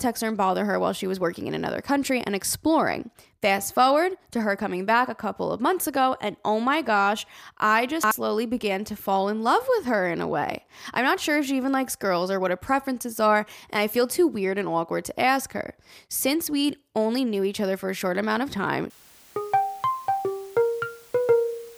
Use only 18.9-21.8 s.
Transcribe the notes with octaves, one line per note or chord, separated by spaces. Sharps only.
G#4
G5
C6
G5
G4
A#4
F6
B4
A#4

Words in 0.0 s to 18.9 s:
to text her and bother her while she was working in another country and exploring. Fast forward to her coming back a couple of months ago, and oh my gosh, I just slowly began to fall in love with her in a way. I'm not sure if she even likes girls or what her preferences are, and I feel too weird and awkward to ask her. Since we only knew each other for a short amount of time,